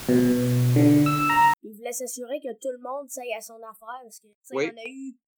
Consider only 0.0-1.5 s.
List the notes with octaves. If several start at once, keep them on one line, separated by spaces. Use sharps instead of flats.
B2
D3
E6
A#5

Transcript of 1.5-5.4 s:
Il voulait s'assurer que tout le monde s'aille à son affaire parce que, tu sais, Oui. on a eu